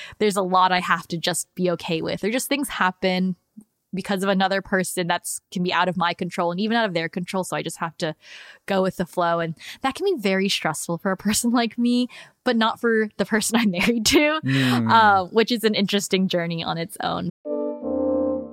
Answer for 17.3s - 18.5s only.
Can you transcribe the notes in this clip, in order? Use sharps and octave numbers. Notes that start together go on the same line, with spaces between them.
B3 D4 A4 B4 D5
E2 A#3 C4 D4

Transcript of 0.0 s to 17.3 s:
there's a lot I have to just be okay with. Or just things happen because of another person that's can be out of my control and even out of their control. So I just have to go with the flow. And that can be very stressful for a person like me, but not for the person I'm married to, mm. uh, which is an interesting journey on its own.